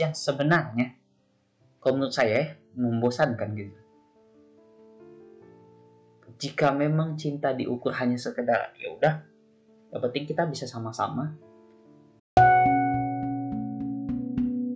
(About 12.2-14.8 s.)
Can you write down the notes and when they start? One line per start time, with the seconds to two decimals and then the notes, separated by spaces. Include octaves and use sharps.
12.37 B2 F#5
12.66 C#4
12.94 B2
13.23 C#4
13.52 A3
13.80 C#4
14.09 B3
14.38 B3